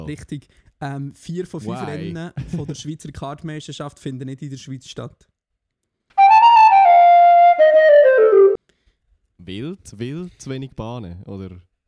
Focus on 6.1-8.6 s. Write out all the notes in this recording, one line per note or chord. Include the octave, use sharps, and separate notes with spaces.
G5
A5
A#5
A5
G5
F5
D#5
D#5
D5
C5
A4
G4